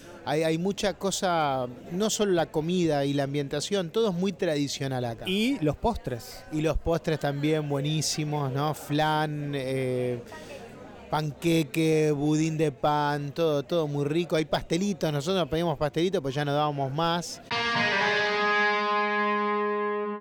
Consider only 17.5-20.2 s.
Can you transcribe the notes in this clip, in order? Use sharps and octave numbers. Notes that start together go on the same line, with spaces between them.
A#3
G#3
G3
G#3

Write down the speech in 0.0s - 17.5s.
Hay, hay mucha cosa, no solo la comida y la ambientación, todo es muy tradicional acá. Y los postres. Y los postres también buenísimos, ¿no? Flan, eh, panqueque, budín de pan, todo, todo muy rico. Hay pastelitos, nosotros pedimos pastelitos, pues ya no dábamos más.